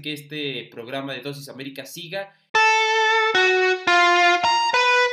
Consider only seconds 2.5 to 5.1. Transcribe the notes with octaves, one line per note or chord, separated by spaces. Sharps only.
A4
F#4
F4
A#5
B4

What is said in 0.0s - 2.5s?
que este programa de Dosis América siga